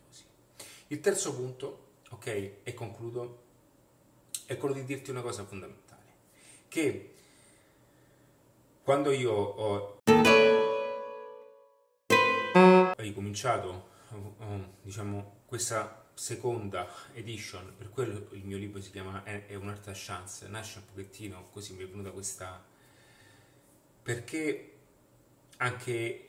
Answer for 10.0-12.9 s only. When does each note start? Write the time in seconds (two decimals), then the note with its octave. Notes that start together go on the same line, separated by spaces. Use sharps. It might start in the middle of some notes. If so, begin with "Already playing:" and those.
10.07 D#2 A4
10.25 B4 C#5 D5
12.10 B4 C5
12.55 F#3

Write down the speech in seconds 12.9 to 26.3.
ricominciato, diciamo, questa seconda edition, per quello il mio libro si chiama È un'altra chance, nasce un pochettino, così mi è venuta questa perché anche